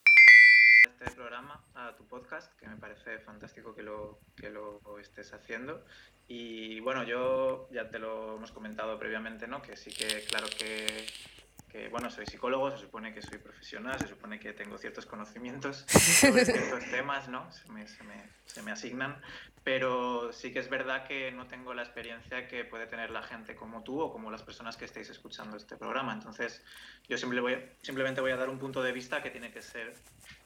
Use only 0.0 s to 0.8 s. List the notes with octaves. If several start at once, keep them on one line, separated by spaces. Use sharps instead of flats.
D7
C7
B6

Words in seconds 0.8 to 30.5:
este programa, a tu podcast, que me parece fantástico que lo, que lo estés haciendo. Y bueno, yo ya te lo hemos comentado previamente, ¿no? Que sí que, claro que, que, bueno, soy psicólogo, se supone que soy profesional, se supone que tengo ciertos conocimientos sobre ciertos temas, ¿no? Se me, se me, se me asignan, pero sí que es verdad que no tengo la experiencia que puede tener la gente como tú o como las personas que estéis escuchando este programa. Entonces, yo simple voy, simplemente voy a dar un punto de vista que tiene que ser